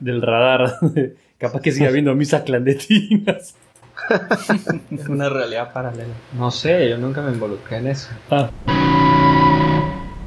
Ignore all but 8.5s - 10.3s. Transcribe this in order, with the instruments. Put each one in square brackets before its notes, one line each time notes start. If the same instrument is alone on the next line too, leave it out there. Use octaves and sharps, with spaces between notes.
[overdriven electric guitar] D#3 F#3 [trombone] C#4 [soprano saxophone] B5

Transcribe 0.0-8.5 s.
De, del radar. Capaz que siga habiendo misas clandestinas. es una realidad paralela. No sé, yo nunca me involucré en eso. Ah.